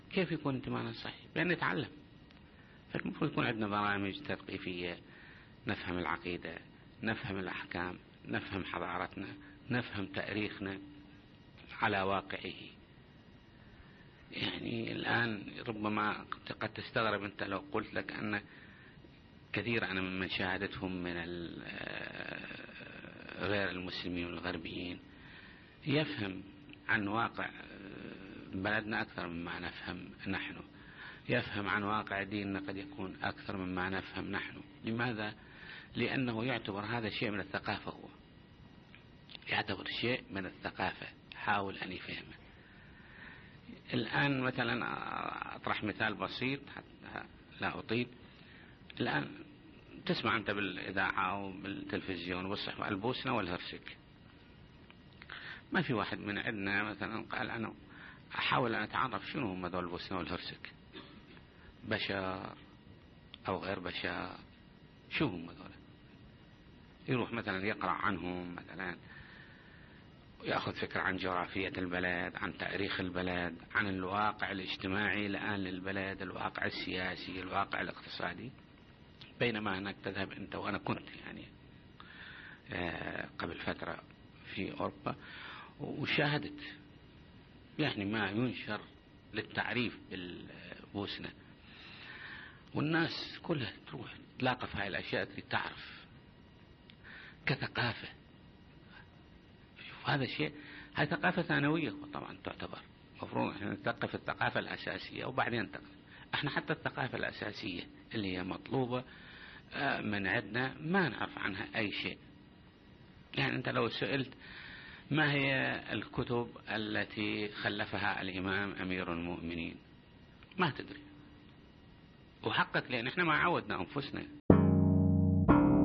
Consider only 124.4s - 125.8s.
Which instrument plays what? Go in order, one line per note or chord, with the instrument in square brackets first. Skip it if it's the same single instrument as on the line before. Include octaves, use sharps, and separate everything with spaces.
[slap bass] F#2 D#3 G#3
E1 C2 C3 D4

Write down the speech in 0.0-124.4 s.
كيف يكون انتمائنا صحيح؟ بأن نتعلم. فالمفروض يكون عندنا برامج تثقيفية نفهم العقيدة نفهم الأحكام نفهم حضارتنا نفهم تاريخنا على واقعه. يعني الآن ربما قد تستغرب أنت لو قلت لك أن كثير أنا من شاهدتهم من غير المسلمين والغربيين يفهم عن واقع بلدنا أكثر مما نفهم نحن. يفهم عن واقع ديننا قد يكون أكثر مما نفهم نحن. لماذا؟ لأنه يعتبر هذا شيء من الثقافة هو. يعتبر شيء من الثقافة. حاول أن يفهمه. الآن مثلا أطرح مثال بسيط حتى لا أطيل. الآن تسمع أنت بالإذاعة أو بالتلفزيون والصحة البوسنة والهرسك. ما في واحد من عندنا مثلا قال أنا أحاول أن أتعرف شنو هم ذول البوسنة والهرسك؟ بشر أو غير بشر؟ شو هم ذولا يروح مثلا يقرأ عنهم مثلا يأخذ فكرة عن جغرافية البلد عن تاريخ البلد عن الواقع الاجتماعي الآن للبلد الواقع السياسي الواقع الاقتصادي. بينما هناك تذهب أنت وأنا كنت يعني آه، قبل فترة في أوروبا وشاهدت يعني ما ينشر للتعريف بالبوسنة. والناس كلها تروح تلاقى في هاي الأشياء تعرف كثقافة. شوف هذا الشيء هاي ثقافة ثانوية طبعا تعتبر. مفروض إحنا نثقف الثقافة الأساسية وبعدين نثقف إحنا حتى الثقافة الأساسية اللي هي مطلوبة آه، من عندنا ما نعرف عنها أي شيء. يعني أنت لو سئلت ما هي الكتب التي خلفها الإمام أمير المؤمنين؟ ما تدري. وحقك لأن إحنا ما عودنا أنفسنا.